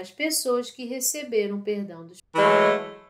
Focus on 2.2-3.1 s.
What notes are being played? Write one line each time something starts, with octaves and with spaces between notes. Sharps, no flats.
E3 F#3 G#3 A3